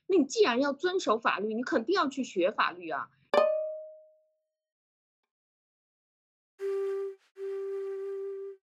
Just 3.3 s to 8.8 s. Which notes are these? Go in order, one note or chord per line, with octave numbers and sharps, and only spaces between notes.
D5 D#5
G4
G4